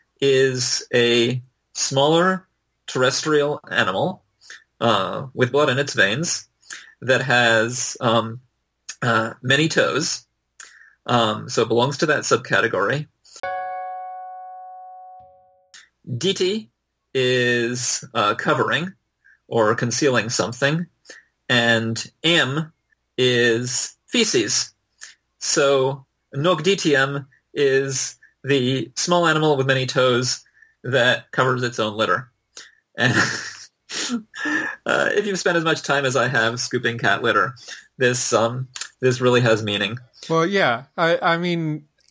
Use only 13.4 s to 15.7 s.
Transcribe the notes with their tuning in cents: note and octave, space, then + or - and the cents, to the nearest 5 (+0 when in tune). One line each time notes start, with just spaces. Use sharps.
C#5 +0 F#5 +0